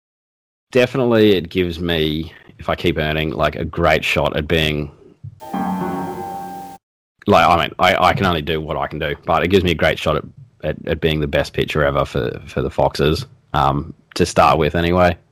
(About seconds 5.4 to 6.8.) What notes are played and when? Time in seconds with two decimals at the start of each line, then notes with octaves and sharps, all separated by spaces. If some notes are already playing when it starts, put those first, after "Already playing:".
Already playing: D#5 G5 A5
5.53 F#2 G5
5.81 F#3
5.94 G5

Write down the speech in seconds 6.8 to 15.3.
like I mean I, I can only do what I can do, but it gives me a great shot at, at, at being the best pitcher ever for for the Foxes um, to start with anyway.